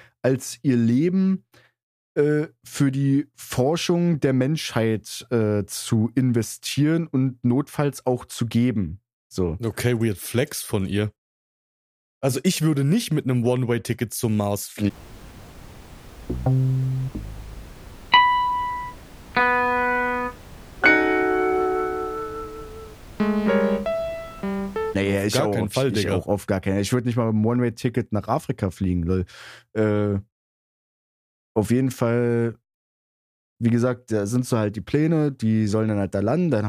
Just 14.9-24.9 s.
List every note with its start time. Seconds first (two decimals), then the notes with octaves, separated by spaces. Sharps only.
16.30 B1
16.46 C3
17.15 G#1
18.14 B5
19.37 B3
20.84 C#4 D#4 F#4 A4 F#6 C#7
23.20 G#3 A3
23.46 G3 G#3 A#4 C#5
23.86 E5
24.43 G3
24.76 A4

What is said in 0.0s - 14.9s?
als ihr Leben äh, für die Forschung der Menschheit äh, zu investieren und notfalls auch zu geben. So. Okay, weird Flex von ihr. Also ich würde nicht mit einem One-Way-Ticket zum Mars fliegen.